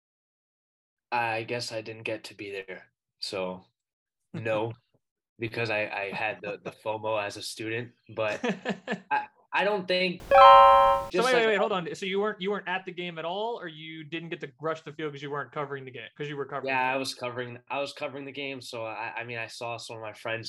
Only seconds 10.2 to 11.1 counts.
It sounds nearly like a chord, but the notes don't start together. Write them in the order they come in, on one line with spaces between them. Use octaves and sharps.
C#5 G5 E6 C6 A#5